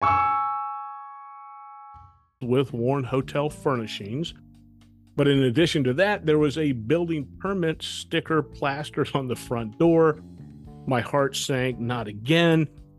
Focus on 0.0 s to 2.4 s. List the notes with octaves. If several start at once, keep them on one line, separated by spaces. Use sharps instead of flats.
G#5 C#6 E6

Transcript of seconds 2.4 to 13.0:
with worn hotel furnishings. But in addition to that, there was a building permit sticker plastered on the front door. My heart sank, not again.